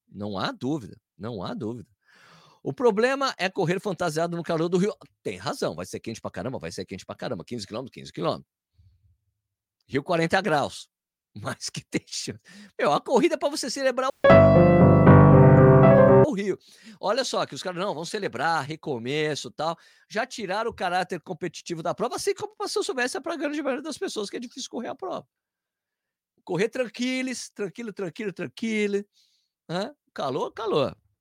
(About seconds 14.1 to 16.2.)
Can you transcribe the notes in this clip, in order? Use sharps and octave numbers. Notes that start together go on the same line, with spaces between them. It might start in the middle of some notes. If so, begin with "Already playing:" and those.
C#5
G1 E5
F3
G1
G1
C3
C3
G3 E5
C#5
C5
C3 C#5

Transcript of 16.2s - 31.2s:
o Rio. Olha só, que os caras, não, vão celebrar, recomeço tal. Já tiraram o caráter competitivo da prova, assim como passou soubesse para a grande maioria das pessoas, que é difícil correr a prova. Correr tranquilos, tranquilo, tranquilo, tranquilo. Calor, calor.